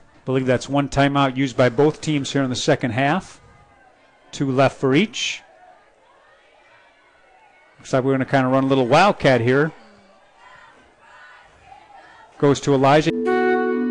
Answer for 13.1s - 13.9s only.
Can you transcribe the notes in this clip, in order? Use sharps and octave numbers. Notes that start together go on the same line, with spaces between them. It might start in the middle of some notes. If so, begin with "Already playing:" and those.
Already playing: B3 E4 A4
F#4
B3 D4